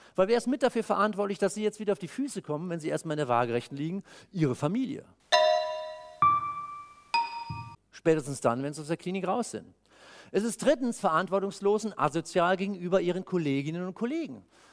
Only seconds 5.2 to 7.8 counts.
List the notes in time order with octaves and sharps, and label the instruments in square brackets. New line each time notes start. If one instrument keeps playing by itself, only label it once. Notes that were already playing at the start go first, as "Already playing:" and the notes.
[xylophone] D#5 F5 B5
[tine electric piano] D6
[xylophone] A#5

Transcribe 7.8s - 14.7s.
Spätestens dann, wenn sie aus der Klinik raus sind. Es ist drittens verantwortungslos und asozial gegenüber ihren Kolleginnen und Kollegen.